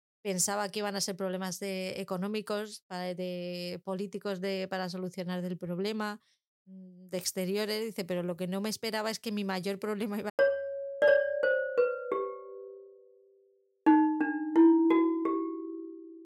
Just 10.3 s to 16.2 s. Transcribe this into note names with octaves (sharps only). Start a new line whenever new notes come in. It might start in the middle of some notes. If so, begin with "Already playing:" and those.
C#5
D5
C#5
C5
B4
G4
D#4
D4
E4
F#4
G4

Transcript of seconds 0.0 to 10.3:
pensaba que iban a ser problemas de, económicos, de políticos de, para solucionar el problema, de exteriores, dice, pero lo que no me esperaba es que mi mayor problema iba